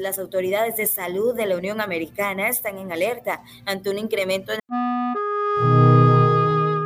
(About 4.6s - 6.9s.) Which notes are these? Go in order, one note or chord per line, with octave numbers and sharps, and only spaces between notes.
B3
G#4
B2 D#3